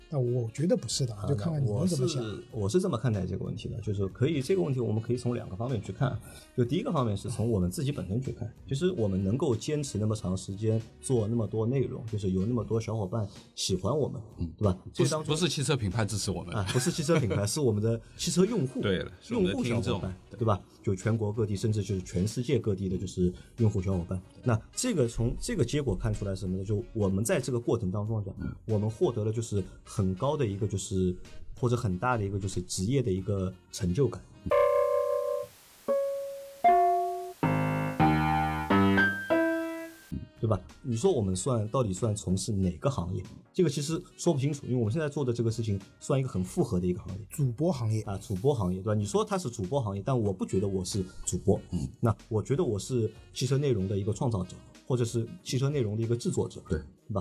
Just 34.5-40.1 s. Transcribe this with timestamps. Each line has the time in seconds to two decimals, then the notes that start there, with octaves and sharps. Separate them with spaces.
34.51 B4 C#5 D5 C6
35.88 C#5
36.64 F#4 F5
37.43 G#1
38.00 D#2
38.70 G2
38.98 G6
39.30 E4